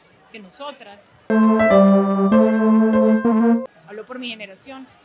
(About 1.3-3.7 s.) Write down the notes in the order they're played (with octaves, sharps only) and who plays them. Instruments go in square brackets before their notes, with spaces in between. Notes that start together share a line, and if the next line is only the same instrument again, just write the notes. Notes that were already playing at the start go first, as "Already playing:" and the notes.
Already playing: [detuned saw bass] A3 [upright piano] C5
[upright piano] E5
[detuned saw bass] G3 [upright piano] D5
[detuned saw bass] A3 [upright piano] C5
[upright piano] C5
[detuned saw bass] A#3
A3
A#3